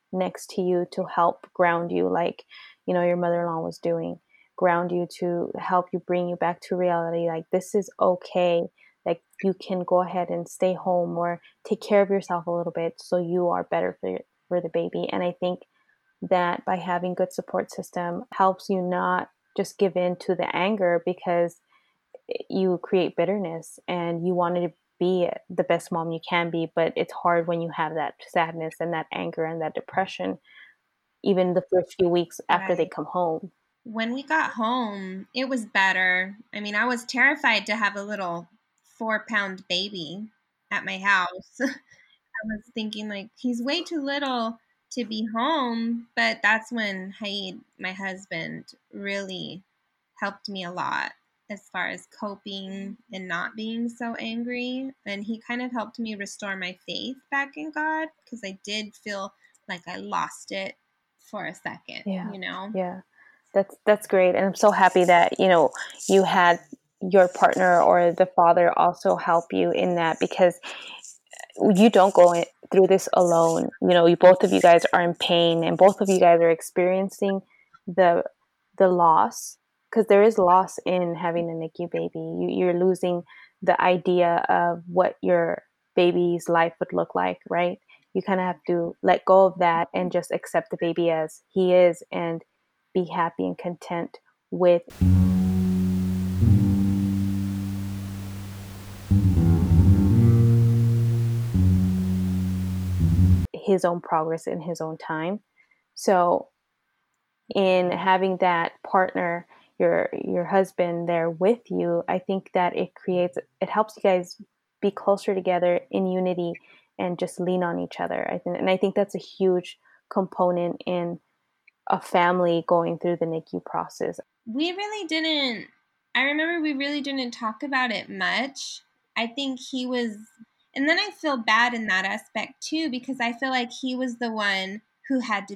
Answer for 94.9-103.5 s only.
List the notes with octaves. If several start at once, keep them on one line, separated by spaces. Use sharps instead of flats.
F#2
A#2
G2
G2
F#2
E2
F#2
E2
F#2
G2
A#2
F#2
E2
E2
F#2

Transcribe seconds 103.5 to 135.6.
his own progress in his own time. So, in having that partner your your husband there with you i think that it creates it helps you guys be closer together in unity and just lean on each other i think and i think that's a huge component in a family going through the nicu process. We really didn't i remember we really didn't talk about it much. I think he was and then i feel bad in that aspect too because i feel like he was the one who had to